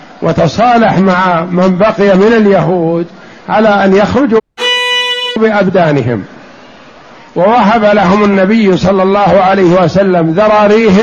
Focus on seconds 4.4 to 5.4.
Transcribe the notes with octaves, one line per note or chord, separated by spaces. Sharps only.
B4